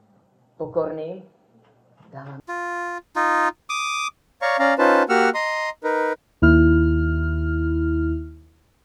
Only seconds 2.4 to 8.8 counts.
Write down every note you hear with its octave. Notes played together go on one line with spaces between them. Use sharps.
F4
D#4 F4
D6 D#6
C#5 D5 F5 A#5 C#6
C#4 D5 F5 A#5
C#4 D#4 F4 B4 C5 A5
A#3 F#4 G4 F#5 E6 F6
D#5 A#5 C6 D#6
D#4 A#4 B4
D#2 E4 F6